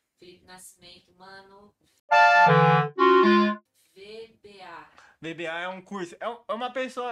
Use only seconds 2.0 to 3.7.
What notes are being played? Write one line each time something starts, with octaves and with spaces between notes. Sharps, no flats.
D5 F5 A5
D3 E3
C#4 F4 F#4
G#3 F4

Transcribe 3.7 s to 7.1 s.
VBA. VBA é um curso. É um- é uma pessoa.